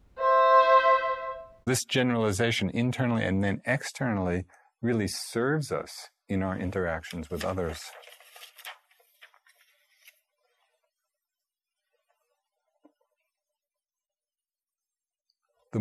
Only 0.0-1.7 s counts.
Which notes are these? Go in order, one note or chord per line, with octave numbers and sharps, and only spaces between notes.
C5 E5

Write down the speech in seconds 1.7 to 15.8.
this generalization internally and then externally really serves us in our interactions with others. the